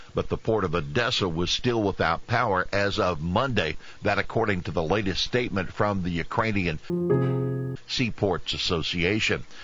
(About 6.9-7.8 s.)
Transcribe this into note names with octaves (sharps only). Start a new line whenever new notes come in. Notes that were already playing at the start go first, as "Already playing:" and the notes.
Already playing: F3
C3 G#4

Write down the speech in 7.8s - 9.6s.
Seaports Association.